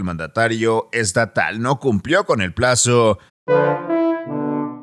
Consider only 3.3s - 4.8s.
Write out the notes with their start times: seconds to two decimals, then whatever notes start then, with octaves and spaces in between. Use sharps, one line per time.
3.48 D3 F3 B4
3.88 E4
4.26 B2 D3